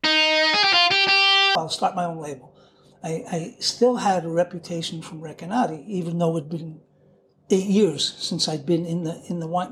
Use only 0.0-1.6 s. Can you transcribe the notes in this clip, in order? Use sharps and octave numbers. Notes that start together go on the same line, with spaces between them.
D#4
G#4
G4
F4
G4
G4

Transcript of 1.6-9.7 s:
I'll start my own label. I, I still had a reputation from Recanati, even though it'd been eight years since I'd been in the in the wine.